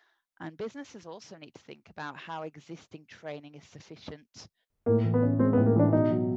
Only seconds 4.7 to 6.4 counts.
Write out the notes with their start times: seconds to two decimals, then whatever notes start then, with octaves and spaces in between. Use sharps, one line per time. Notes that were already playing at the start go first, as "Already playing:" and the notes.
4.86 A2 A#3
5.04 E3
5.14 B3
5.23 C#4
5.39 G#3 C4
5.53 B3
5.57 A2
5.66 A#3
5.76 E3 D4
5.93 B2 D#4
6.11 F#3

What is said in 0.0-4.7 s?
And businesses also need to think about how existing training is sufficient